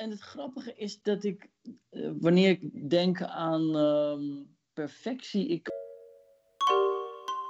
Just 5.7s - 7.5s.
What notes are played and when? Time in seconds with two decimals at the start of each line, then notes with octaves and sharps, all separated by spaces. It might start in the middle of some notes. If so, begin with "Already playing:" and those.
Already playing: A#4 C#5 E5
6.61 C#6
6.67 G4 A#4 D5 F#5 C6
7.28 C6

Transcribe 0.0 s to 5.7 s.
en het grappige is dat ik, eh, wanneer ik denk aan ehm, perfectie, ik